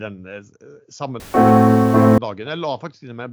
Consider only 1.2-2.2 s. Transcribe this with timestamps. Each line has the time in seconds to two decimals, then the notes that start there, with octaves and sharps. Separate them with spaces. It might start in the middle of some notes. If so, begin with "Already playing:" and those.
1.34 A2 A3 C4 F#4
1.94 A2 A3 C4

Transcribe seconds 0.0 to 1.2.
den eh, samme